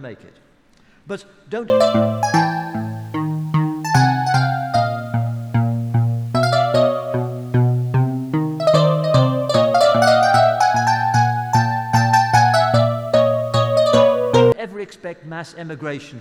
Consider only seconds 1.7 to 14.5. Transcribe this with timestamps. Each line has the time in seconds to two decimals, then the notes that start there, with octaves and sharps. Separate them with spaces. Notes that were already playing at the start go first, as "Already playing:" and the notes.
Already playing: A2 C5 D5
1.80 D5 E5
1.94 A2
2.23 G#5
2.34 E3 G5 A5
2.74 A2
3.14 D#3
3.54 D#3
3.85 A5
3.94 C3 F#5 G#5
4.26 F#5
4.34 C3 F5 G5
4.74 A#2 D#5 F5
5.14 A#2
5.54 A#2
5.94 A#2
6.34 B2 E5
6.43 F5
6.52 D5 E5
6.74 B2 C#5 D#5
7.14 B2
7.54 B2
7.94 C3
8.34 D#3
8.60 E5
8.67 D#5
8.74 D#3 C5 D5
9.04 D#5
9.14 C3 C5 D5
9.49 D5
9.54 A#2 C#5 D#5
9.74 F5
9.81 D5 E5
9.94 A#2
10.02 F#5
10.07 D#5 F5
10.23 G5
10.34 A#2 E5 F#5
10.60 F#5 G#5
10.74 A#2 G#5
10.87 G5 A5
11.14 A#2 F#5 G#5
11.53 A#2 G5 A5
11.93 A#2 G5 A5
12.13 G5 A5
12.33 A#2 F#5 G#5
12.54 E5 F#5
12.74 A#2 D5 E5
13.13 A#2 C#5 D#5
13.54 A#2 C#5 D#5
13.77 D#5
13.86 D5
13.93 A#2 B4 C#5
14.33 B2 A#4 C5